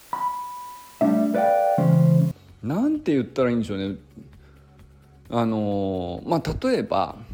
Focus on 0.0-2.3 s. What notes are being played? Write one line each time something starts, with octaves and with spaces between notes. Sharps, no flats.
B5
G3 A3 D4 E5
A4 B4 D5 E5 F5 G5
C#3 E3 G#3 C#4 C5